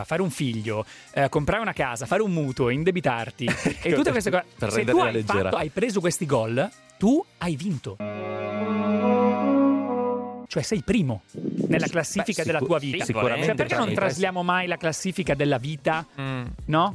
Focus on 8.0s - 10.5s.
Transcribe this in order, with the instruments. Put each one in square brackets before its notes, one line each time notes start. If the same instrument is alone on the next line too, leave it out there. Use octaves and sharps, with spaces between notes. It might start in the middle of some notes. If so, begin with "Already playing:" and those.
Already playing: [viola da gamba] G#2 G#3
[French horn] F#3
A3
B3
C#4
B3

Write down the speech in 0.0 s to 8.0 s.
fare un figlio, eh, comprare una casa, fare un mutuo, indebitarti e tutte queste cose, se tu hai, fatto, hai preso questi gol, tu hai vinto,